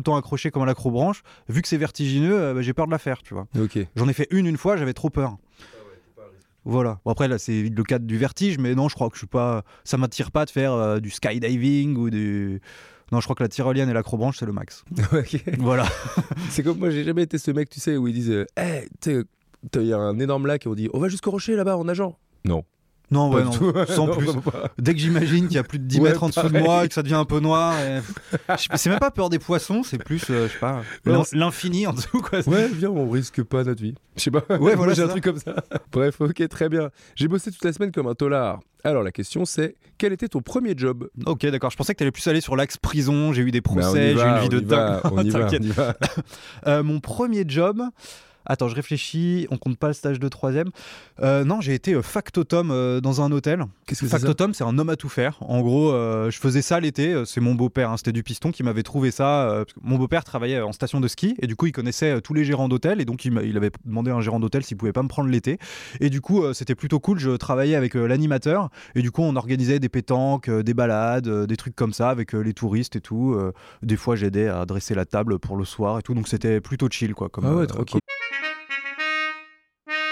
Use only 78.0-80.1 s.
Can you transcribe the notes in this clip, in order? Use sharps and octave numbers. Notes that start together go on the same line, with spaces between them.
C#5
A#4
C#4
D#4
C#4
C#4
D#4
D#4